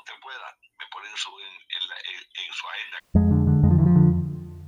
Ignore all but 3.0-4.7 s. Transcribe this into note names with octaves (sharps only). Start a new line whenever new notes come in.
F2 G#3
D3
D3
F2 G#3
F3
F2 E3
F3
D3